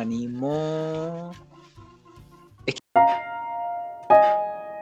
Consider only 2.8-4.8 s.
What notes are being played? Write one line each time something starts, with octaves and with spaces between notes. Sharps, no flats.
F5 A#5
D#5 G#5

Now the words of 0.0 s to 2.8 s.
animó. Es